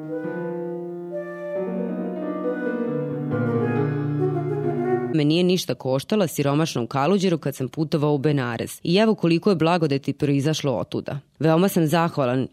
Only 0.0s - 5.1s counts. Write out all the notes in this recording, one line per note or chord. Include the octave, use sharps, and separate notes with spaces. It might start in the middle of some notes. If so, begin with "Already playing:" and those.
Already playing: D#3
B4
F3
D5
F#3
A#3
B3
D#4
F4
D#4
D4
B3 B4
A#3
D3
B2
A#2 B4
A#4
B2
G#4
D3
F#4
F4
G#4
B2 F4
F4
F#4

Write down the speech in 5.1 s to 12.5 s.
me nije ništa koštala siromašnom kaluđeru kad sam putovao u Benares i evo koliko je blagodeti proizašlo otuda. Veoma sam zahvalan,